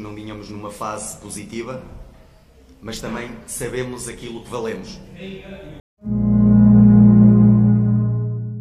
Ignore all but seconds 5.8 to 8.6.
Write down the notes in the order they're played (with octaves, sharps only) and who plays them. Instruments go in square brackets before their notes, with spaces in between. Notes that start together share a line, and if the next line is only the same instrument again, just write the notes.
[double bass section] A#1 G#3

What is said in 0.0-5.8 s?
que não vinhamos numa fase positiva, mas também sabemos aquilo que valemos.